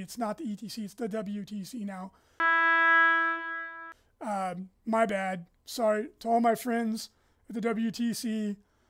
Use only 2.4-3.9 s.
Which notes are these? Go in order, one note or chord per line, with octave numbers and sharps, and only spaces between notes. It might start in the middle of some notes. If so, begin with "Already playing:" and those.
Already playing: E4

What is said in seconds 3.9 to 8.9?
Um, my bad. Sorry to all my friends at the WTC.